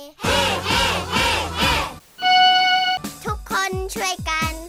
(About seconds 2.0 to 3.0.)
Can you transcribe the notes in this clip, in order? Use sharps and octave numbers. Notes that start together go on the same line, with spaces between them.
F#5 F#6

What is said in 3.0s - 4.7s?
ทุกคนช่วยกัน